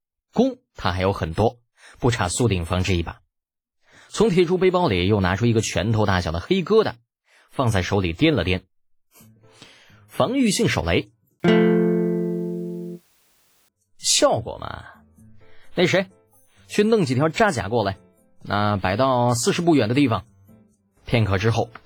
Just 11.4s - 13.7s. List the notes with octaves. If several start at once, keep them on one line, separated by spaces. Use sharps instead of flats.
F3 A3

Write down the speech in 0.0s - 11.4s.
弓他还有很多，不差苏定方这一把。从铁柱背包里又拿出一个拳头大小的黑疙瘩，放在手里掂了掂。防御性手雷，